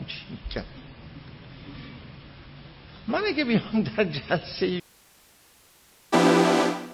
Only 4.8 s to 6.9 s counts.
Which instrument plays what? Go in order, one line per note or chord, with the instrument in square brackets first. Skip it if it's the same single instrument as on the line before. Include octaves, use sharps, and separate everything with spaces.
[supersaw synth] F3 B3 D4 E4 G4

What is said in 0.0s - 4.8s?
چی میگم. من اگه بیام در جلسه